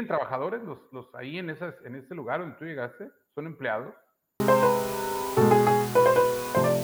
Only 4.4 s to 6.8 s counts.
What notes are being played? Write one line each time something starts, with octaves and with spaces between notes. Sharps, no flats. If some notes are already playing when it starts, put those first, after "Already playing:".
Already playing: C3 G#3
C5
B4
B2 G#3 A4
G#4
G#4
B4
C5
B4
C3 F3 A3 C5
D5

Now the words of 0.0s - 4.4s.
trabajadores los, los ahí en, esas, en ese lugar donde tú llegaste? ¿Son empleados?